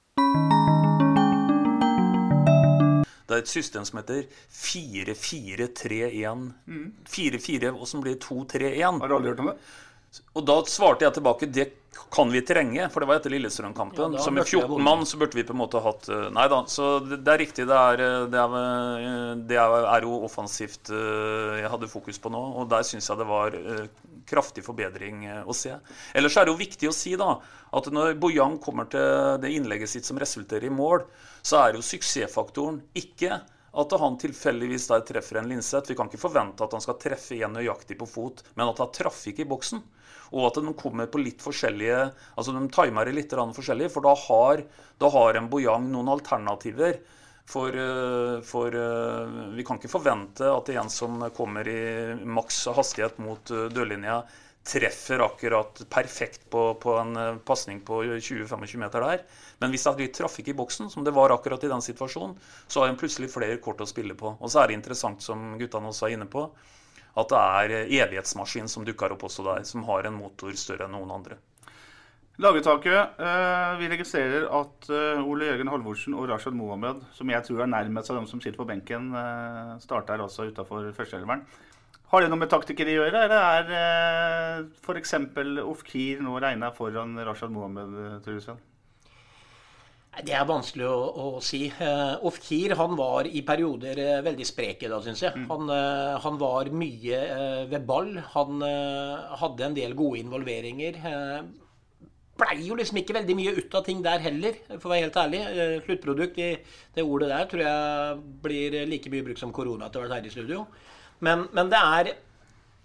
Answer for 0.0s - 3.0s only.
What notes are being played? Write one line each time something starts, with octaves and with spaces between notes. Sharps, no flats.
C#4 B5
D#3
G#3 A#5
D#3
G#3
C#4
G#3 G5
G#3
D4
A#3
A#3 G5
F#3
A#3
D3
D3 E5
D3
D4